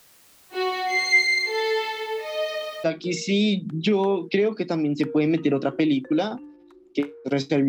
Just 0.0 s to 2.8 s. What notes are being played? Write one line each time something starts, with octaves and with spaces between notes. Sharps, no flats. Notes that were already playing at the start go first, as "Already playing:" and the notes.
F#4
C7
A4
D#5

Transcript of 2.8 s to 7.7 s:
aquí sí yo creo que también se puede meter otra película que es Reserve